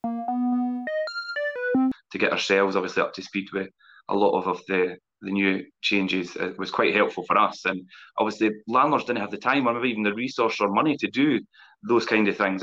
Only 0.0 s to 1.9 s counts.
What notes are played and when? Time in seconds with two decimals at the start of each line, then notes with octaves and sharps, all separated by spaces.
0.04 A#3
0.28 B3
0.52 B3
0.87 D#5
1.07 F6
1.36 D5
1.56 B4
1.75 C4